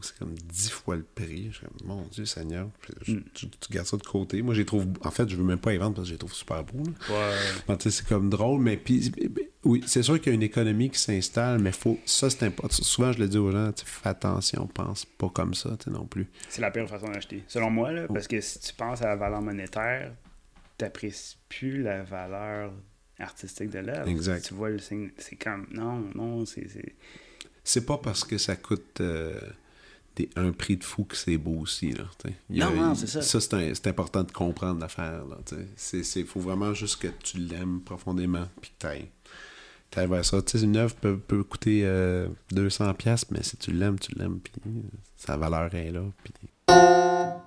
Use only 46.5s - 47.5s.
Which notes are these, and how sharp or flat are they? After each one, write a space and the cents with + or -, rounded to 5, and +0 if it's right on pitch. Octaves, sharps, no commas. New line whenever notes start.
F3 +0 F#4 -35